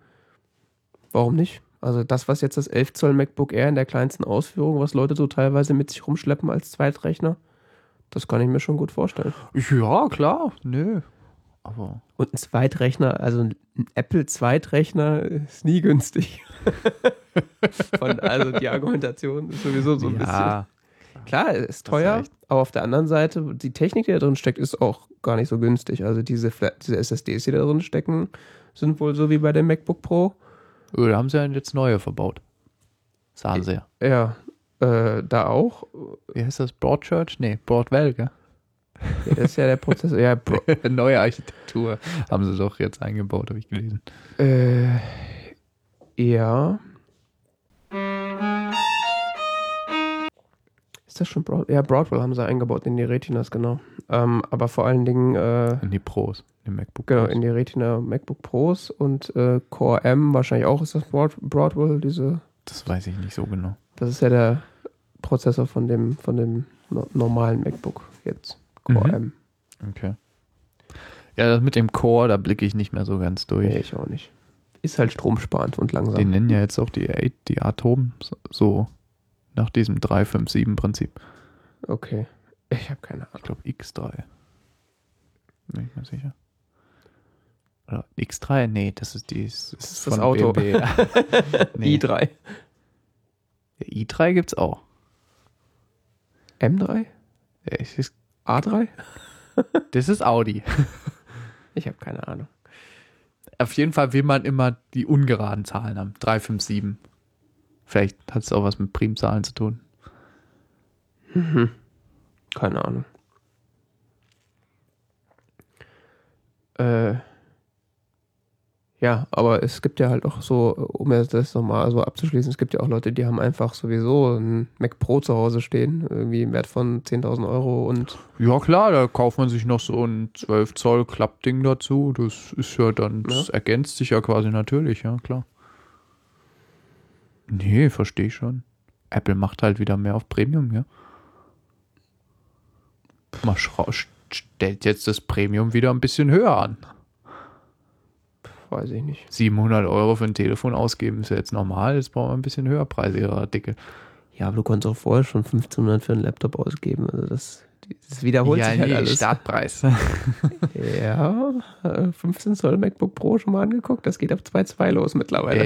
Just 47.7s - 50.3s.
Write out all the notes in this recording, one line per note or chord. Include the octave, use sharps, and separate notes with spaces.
G3
G#3
A5 A#5
F5
D#5
D#4